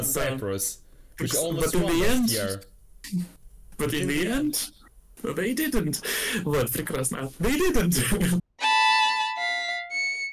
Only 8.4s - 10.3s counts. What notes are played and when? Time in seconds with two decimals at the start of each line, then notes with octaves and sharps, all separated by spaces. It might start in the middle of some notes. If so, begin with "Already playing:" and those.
8.61 A5 B5
9.37 F5 B6
9.92 C#7